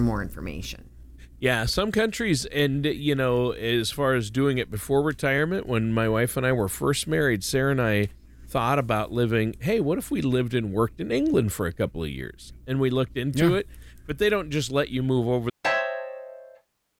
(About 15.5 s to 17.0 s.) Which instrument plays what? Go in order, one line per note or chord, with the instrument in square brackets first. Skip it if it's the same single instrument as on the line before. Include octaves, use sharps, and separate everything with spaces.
[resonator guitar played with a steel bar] C5 C#5 D#5 E5 G5 A5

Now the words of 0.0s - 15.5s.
more information. Yeah, some countries, and you know, as far as doing it before retirement, when my wife and I were first married, Sarah and I thought about living. Hey, what if we lived and worked in England for a couple of years? And we looked into yeah. it, but they don't just let you move over